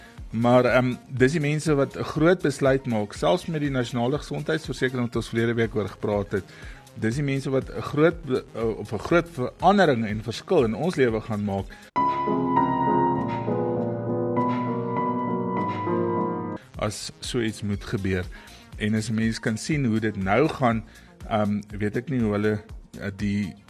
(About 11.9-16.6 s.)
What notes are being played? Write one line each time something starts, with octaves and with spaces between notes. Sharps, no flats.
C#2 B5
C3 F3 G#3
C#2 A#5
C3 F3 G#3
A#2
F3 G#3 B3
A#2
F3 G#3 B3
B2 B5
F#3 A#3
B2 B5
F#3 A#3
G#2 B5
F3 A#3
G#2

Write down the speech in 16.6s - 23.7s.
as so iets moet gebeur. En as mense kan sien hoe dit nou gaan, ehm um, weet ek nie hoe hulle uh, die